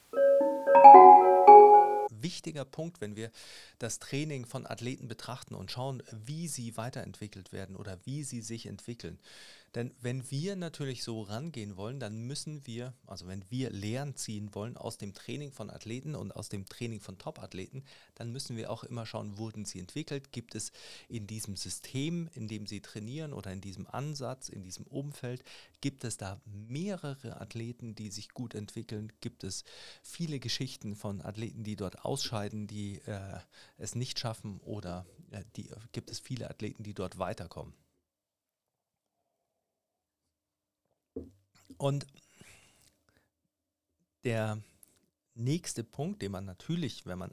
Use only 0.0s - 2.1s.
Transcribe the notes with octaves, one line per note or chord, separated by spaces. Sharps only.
A#4 C#5
D#4
A#4 C#5
A#5
G#5
D#4 F#4 F#5
A#4 C#5
F#4 G#4 G#5
C5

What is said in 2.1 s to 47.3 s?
wichtiger Punkt, wenn wir das Training von Athleten betrachten und schauen, wie sie weiterentwickelt werden oder wie sie sich entwickeln. Denn wenn wir natürlich so rangehen wollen, dann müssen wir, also wenn wir Lehren ziehen wollen aus dem Training von Athleten und aus dem Training von Top-Athleten, dann müssen wir auch immer schauen, wurden sie entwickelt? Gibt es in diesem System, in dem sie trainieren oder in diesem Ansatz, in diesem Umfeld, gibt es da mehrere Athleten, die sich gut entwickeln? Gibt es viele Geschichten von Athleten, die dort ausscheiden, die äh, es nicht schaffen oder äh, die, gibt es viele Athleten, die dort weiterkommen? Und der nächste Punkt, den man natürlich, wenn man